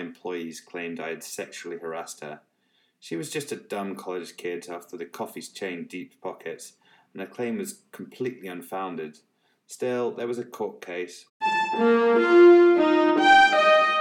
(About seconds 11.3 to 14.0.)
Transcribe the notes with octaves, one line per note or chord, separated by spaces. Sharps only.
A5
A#3
F4
D#4
G5
D#5